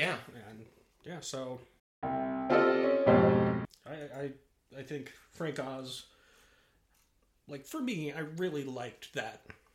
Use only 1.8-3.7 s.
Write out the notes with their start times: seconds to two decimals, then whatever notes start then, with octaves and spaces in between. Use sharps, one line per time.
2.03 C2
2.50 C4 F4 G4 A4 D5 D#5
2.83 C#4
3.06 F2 G#2 B2 A3 G4 C5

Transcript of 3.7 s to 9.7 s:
I, I, I think Frank Oz. Like for me, I really liked that